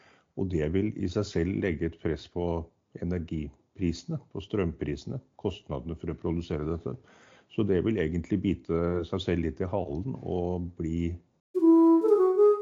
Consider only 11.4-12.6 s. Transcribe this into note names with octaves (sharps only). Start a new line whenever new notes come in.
F#4
E4
A4
G#4
F#4
G#4